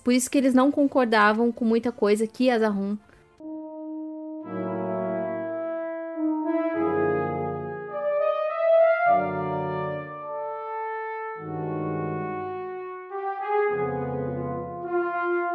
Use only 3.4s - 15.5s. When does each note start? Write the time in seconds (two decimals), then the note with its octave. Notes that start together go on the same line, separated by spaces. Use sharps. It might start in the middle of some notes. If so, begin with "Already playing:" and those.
Already playing: D#4
4.42 A2 F#3 A#3 C#4 E4
4.71 E4
6.16 D#4
6.45 E4
6.74 F#2 D3 F3 A#3 G#4
7.32 G#4
7.90 D5
8.19 D#5
8.48 E5
8.77 F5
9.05 F#2 D3 F#3 A#3 D5
10.21 A4
11.37 G2 D#3 G#3 C#4 F#4
13.11 G4
13.41 G#4
13.69 F2 C#3 F3 G#3 B3
14.27 F4
14.84 F4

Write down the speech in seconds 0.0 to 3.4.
Por isso que eles não concordavam com muita coisa que a Zahum